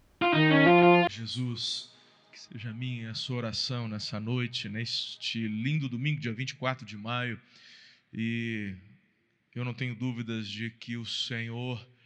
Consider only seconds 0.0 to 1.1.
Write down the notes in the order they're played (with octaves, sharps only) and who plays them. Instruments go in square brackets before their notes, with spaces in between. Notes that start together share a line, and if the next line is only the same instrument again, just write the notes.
[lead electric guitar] F4
[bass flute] D#3 [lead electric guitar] D#4
[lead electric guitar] C#4
[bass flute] F3 [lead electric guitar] F4
[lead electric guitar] F4